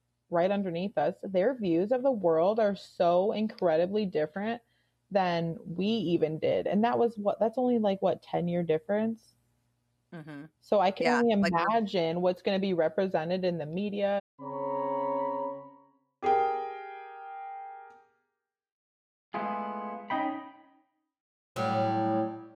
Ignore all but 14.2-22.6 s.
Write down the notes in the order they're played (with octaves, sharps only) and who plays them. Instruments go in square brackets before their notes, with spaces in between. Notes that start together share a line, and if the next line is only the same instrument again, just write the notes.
[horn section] C#3 C4 C#5 A#5 B5
[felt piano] G4 G#4 A#4 G5
[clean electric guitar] G#3 A3 B3 E4 F4 G#4
C#4 D#4 D#5 G5 B5
[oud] A2 F#3 G3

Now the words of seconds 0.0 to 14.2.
right underneath us. Their views of the world are so incredibly different than we even did. And that was what, that's only like what, 10 year difference? mhm. So I can Yeah, only like imagine what's going to be represented in the media